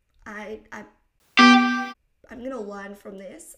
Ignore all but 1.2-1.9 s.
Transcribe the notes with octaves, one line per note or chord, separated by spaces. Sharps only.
B3 G4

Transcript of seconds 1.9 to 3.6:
I'm to learn from this.